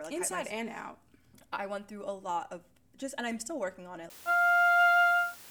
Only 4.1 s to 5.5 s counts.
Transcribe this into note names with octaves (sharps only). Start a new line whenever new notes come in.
F5